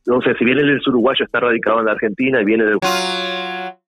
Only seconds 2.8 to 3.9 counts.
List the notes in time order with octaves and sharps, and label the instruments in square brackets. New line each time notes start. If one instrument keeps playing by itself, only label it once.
[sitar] F#3 F4